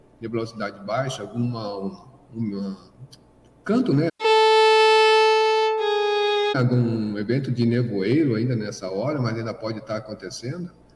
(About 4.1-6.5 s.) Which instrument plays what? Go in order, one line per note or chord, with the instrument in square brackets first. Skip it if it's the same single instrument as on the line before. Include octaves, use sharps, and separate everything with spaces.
[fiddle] A4
G#4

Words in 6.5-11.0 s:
Algum evento de nevoeiro ainda nessa hora, mas ainda pode estar acontecendo,